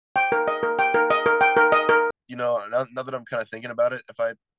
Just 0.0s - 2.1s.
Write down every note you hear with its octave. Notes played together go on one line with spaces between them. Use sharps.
G5
A#4
D#5
A#4
G5
A#4
D#5
A#4
G5
A#4
D#5
A#4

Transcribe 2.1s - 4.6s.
you know now, now that I'm kind of thinking about it, if I